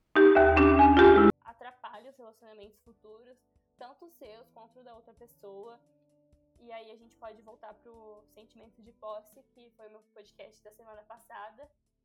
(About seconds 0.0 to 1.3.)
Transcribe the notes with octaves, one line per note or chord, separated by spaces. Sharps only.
D#4 G4
D#2 E5
C#4 D4 G4
G#5
F4 G4 G#4
G#3 E4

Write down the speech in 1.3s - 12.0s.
Atrapalha os relacionamentos futuros, tanto os seus quanto da outra pessoa. E aí a gente pode voltar pro sentimento de posse, que foi o meu podcast da semana passada.